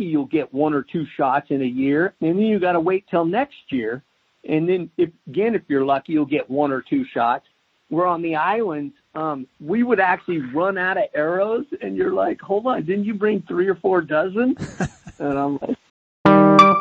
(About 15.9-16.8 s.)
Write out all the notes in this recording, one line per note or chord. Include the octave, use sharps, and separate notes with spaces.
D#3 G3
D6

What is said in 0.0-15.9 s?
you'll get one or two shots in a year, and then you got to wait till next year, and then if again if you're lucky you'll get one or two shots. We're on the islands. Um, we would actually run out of arrows, and you're like, hold on, didn't you bring three or four dozen? and I'm like,